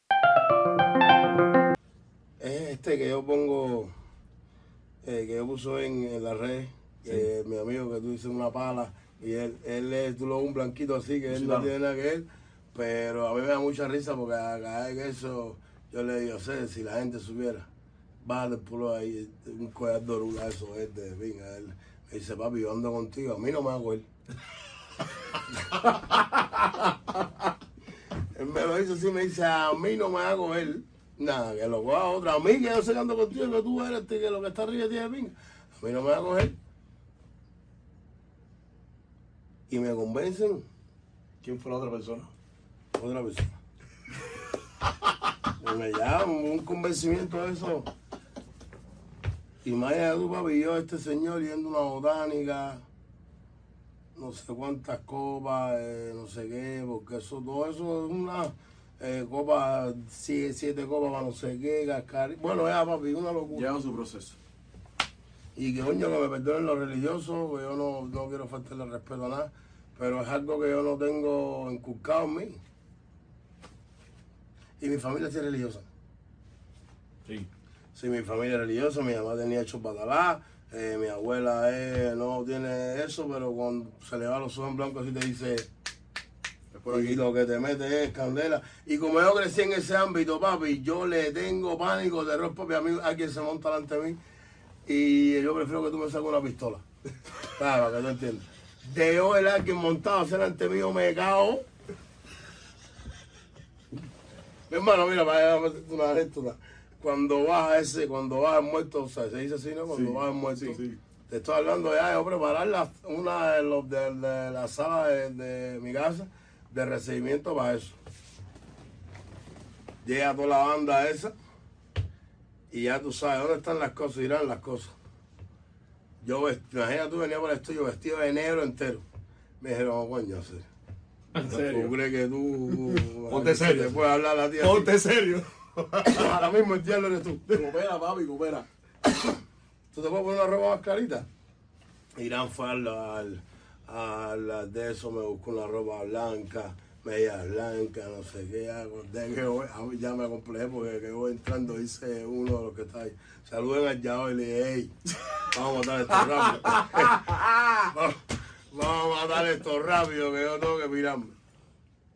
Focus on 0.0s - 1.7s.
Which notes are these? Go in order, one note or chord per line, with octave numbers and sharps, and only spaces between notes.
G5
F5
E5
F4 D5
F3
F3 G5
C4
A5
F4 G5
F3
F3
C4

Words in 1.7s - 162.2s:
es este que yo pongo, eh, que yo puso en, en la red, mi amigo que tú dices una pala, y él, él es, tú lo un blanquito así, que él no claro. tiene nada que ver, pero a mí me da mucha risa porque cada vez eso, yo le digo, sé, si la gente supiera, va del pueblo ahí, un collar de eso es de venga, él me dice, papi, yo ando contigo, a mí no me hago él. Él me lo dice así, me dice, a mí no me hago él. Nada, que lo coja otra. A mí que yo sé que ando contigo, que tú eres, este, que lo que está arriba tiene pinga. A mí no me va a coger. Y me convencen ¿Quién fue la otra persona? Otra persona. Y me llama un convencimiento de eso. Imagínate tú, papi, yo, este señor yendo a una botánica, no sé cuántas copas, eh, no sé qué, porque eso, todo eso es una eh, copa, siete, siete copas para no sé qué, cascari. Bueno, ya, papi, una locura. Lleva su proceso. Y que coño que me perdonen los religiosos, que yo no, no quiero faltarle respeto a nada, pero es algo que yo no tengo inculcado en mí. Y mi familia sí es religiosa. Sí. Sí, mi familia es religiosa, mi mamá tenía hecho batalá, eh, mi abuela eh, no tiene eso, pero cuando se le va los ojos en blanco así te dice, y lo que te mete es candela. Y como yo crecí en ese ámbito, papi, yo le tengo pánico, terror, papi, a mí alguien se monta delante de mí y yo prefiero que tú me saques una pistola. Claro, para que tú entiendas. De yo el alguien montado a ser ante mío me cago. Mi hermano, mira, para meterte una anécdota. Cuando baja ese, cuando baja el muerto, o sea, se dice así, ¿no? Cuando Sí, baja el muerto. sí. Te estoy hablando ya de preparar la, una de, los, de, de la sala de, de mi casa de recibimiento para eso. Llega toda la banda esa y ya tú sabes dónde están las cosas, irán las cosas. Yo, imagínate tú venía por el estudio vestido de negro entero. Me dijeron, "Oh, coño, sí. En serio. ¿Tú crees que tú Ponte serio. te puedes hablar a ti así? Ponte serio. Ahora mismo el diablo eres tú. Coopera, papi, coopera. ¿Tú te puedes poner una ropa más clarita? Irán fue al, al, de eso, me buscó una ropa blanca, media blanca, no sé qué. ya acordé que ya me complejé porque que voy entrando, dice uno de los que está ahí. Saluden al Yao y le dije, hey, vamos a matar esto rápido. Vamos, a matar esto rápido que yo tengo que mirarme.